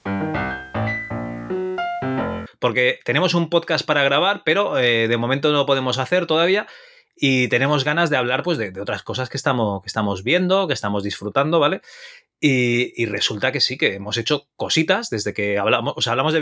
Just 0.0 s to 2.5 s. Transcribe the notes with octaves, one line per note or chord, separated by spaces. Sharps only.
G2
D#3
C2
G6
A1
B6
A#1
F#3
F5
C3
F1